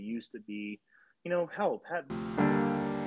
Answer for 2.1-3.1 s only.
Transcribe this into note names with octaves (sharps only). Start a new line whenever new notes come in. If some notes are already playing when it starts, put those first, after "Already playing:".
Already playing: D2 C3 F3
D#2 D3 G3 A#3 D4